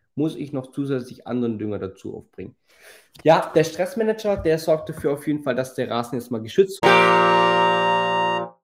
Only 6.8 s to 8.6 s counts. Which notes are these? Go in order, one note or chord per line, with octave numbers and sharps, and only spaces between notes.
A#2 F3 G4 A#5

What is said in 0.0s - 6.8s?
Muss ich noch zusätzlich anderen Dünger dazu aufbringen? Ja, der Stressmanager, der sorgt dafür auf jeden Fall, dass der Rasen jetzt mal geschützt